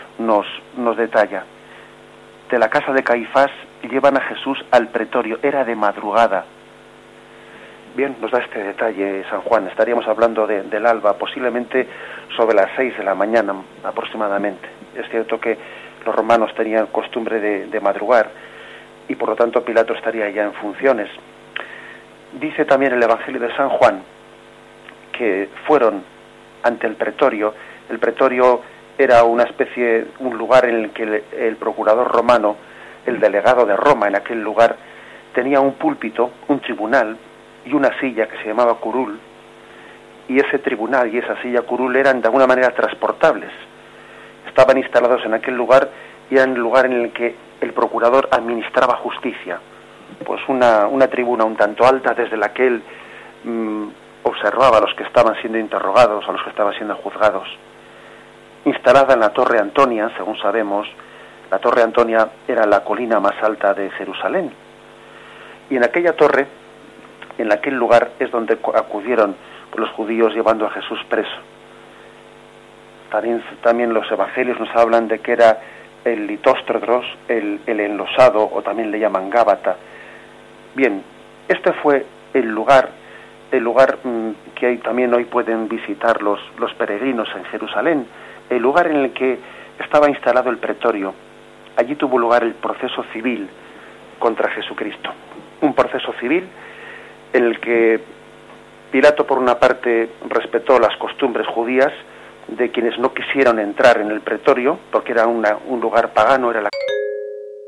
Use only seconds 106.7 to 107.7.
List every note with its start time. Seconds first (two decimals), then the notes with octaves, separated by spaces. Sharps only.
106.73 C#5
106.81 C5
106.88 G#4